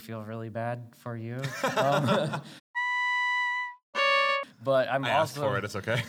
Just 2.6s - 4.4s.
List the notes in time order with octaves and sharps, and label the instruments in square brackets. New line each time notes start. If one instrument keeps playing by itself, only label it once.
[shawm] B5
[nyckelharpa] C#5 [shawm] D5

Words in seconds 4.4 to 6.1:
but I'm I asked also for it. It's okay.